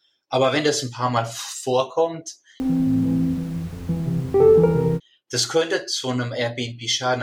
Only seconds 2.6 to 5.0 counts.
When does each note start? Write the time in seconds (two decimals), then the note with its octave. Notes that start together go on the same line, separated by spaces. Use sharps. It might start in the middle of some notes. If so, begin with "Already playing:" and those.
Already playing: C4
2.69 E3
2.86 A2
3.03 E3
3.20 F2
3.37 E3
3.55 F2
3.72 F2
3.89 E3
4.06 C3
4.24 F2
4.34 G4
4.40 E2 A4
4.58 E3
4.63 A#4
4.75 C3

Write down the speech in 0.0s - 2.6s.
Aber wenn das ein paar Mal vorkommt,